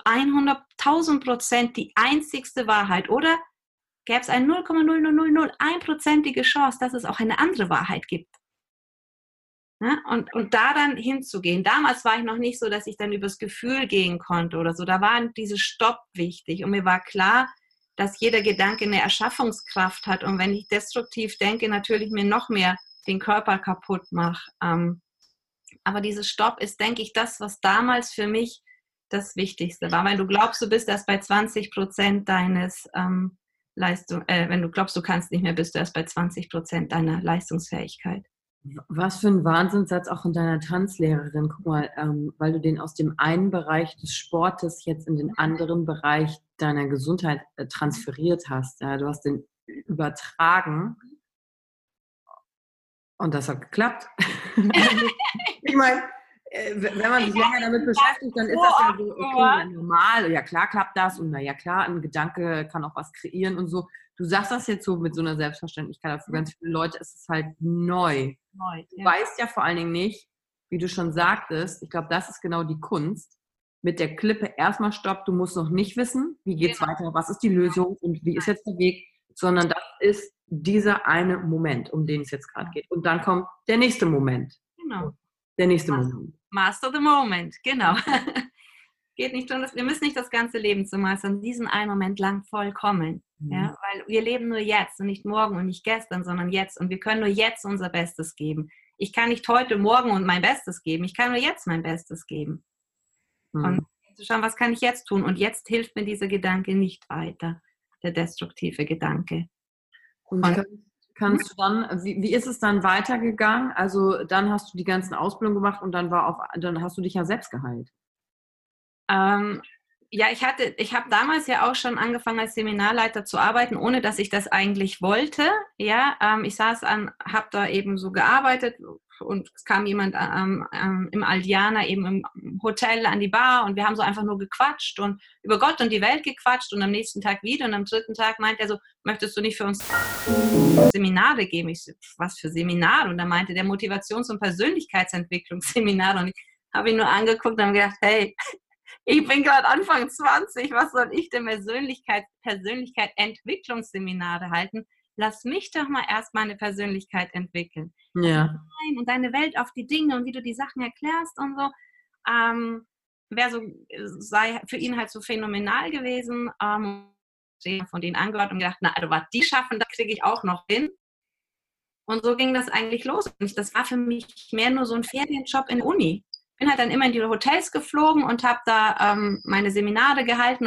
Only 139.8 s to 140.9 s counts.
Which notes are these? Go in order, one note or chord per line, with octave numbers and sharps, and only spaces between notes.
F6 A#6
A3 A#3 G#4 C5
C#3 E3 D4 E4 G#4
A3 B3 C4 E4 B4 D5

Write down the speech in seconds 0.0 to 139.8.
100.000 Prozent die einzigste Wahrheit? Oder gäbe es eine 0,0001-prozentige Chance, dass es auch eine andere Wahrheit gibt. Ja, und, und da dann hinzugehen. Damals war ich noch nicht so, dass ich dann übers Gefühl gehen konnte oder so. Da war diese Stopp wichtig. Und mir war klar, dass jeder Gedanke eine Erschaffungskraft hat. Und wenn ich destruktiv denke, natürlich mir noch mehr den Körper kaputt mache. Ähm, aber dieses Stopp ist, denke ich, das, was damals für mich das Wichtigste war. Weil du glaubst, du bist erst bei 20 Prozent deines ähm, Leistung, äh, wenn du glaubst, du kannst nicht mehr, bist du erst bei 20 Prozent deiner Leistungsfähigkeit. Was für ein Wahnsinnssatz auch von deiner Tanzlehrerin. Guck mal, ähm, weil du den aus dem einen Bereich des Sportes jetzt in den anderen Bereich deiner Gesundheit äh, transferiert hast. Ja, du hast den übertragen. Und das hat geklappt. ich meine, wenn man sich länger damit beschäftigt, dann ist das ja so, okay, normal, ja klar klappt das und naja klar, ein Gedanke kann auch was kreieren und so. Du sagst das jetzt so mit so einer Selbstverständlichkeit, für ganz viele Leute ist es halt neu. neu du weißt ja vor allen Dingen nicht, wie du schon sagtest, ich glaube, das ist genau die Kunst, mit der Klippe erstmal stopp, du musst noch nicht wissen, wie geht's genau. weiter, was ist die Lösung und wie ist jetzt der Weg, sondern das ist dieser eine Moment, um den es jetzt gerade geht. Und dann kommt der nächste Moment. Genau. Der nächste Moment. Master the Moment, genau. Geht nicht um das, wir müssen nicht das ganze Leben zu meistern, diesen einen Moment lang vollkommen. Mhm. Ja, weil wir leben nur jetzt und nicht morgen und nicht gestern, sondern jetzt. Und wir können nur jetzt unser Bestes geben. Ich kann nicht heute, morgen und mein Bestes geben. Ich kann nur jetzt mein Bestes geben. Mhm. Und zu schauen, was kann ich jetzt tun? Und jetzt hilft mir dieser Gedanke nicht weiter, der destruktive Gedanke. Und, und kannst du dann, wie, wie ist es dann weitergegangen? Also dann hast du die ganzen Ausbildungen gemacht und dann war auf, dann hast du dich ja selbst geheilt. Ähm, ja, ich hatte, ich habe damals ja auch schon angefangen als Seminarleiter zu arbeiten, ohne dass ich das eigentlich wollte. Ja, ähm, ich saß an, habe da eben so gearbeitet, und es kam jemand ähm, ähm, im Aldiana eben im Hotel an die Bar und wir haben so einfach nur gequatscht und über Gott und die Welt gequatscht und am nächsten Tag wieder und am dritten Tag meinte er so, möchtest du nicht für uns